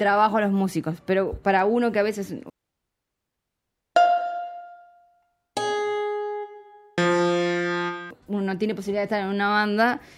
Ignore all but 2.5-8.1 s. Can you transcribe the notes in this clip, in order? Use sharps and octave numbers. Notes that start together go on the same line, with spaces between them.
F5
G#4
F3